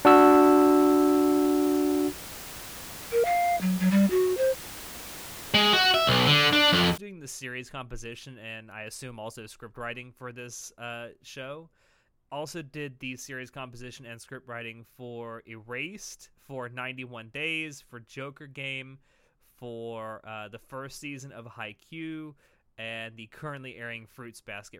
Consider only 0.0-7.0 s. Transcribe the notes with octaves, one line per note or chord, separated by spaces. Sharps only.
D4 F#4 E6
A#4
F5
F#3
F#3
G3
F#4
C5
G#3
F#4
E5
B1
D3
D4
F2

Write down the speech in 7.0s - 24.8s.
doing the series composition and I assume also script writing for this uh show also did the series composition and script writing for Erased, for 91 Days, for Joker Game, for uh, the first season of Haikyuu, and the currently airing Fruits Basket